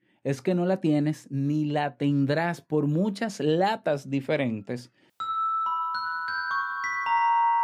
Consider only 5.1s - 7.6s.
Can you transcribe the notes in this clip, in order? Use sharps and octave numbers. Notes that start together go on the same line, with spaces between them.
E6
B5
F#6
G6
C#6
B6
A#5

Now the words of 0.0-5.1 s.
es que no la tienes ni la tendrás por muchas latas diferentes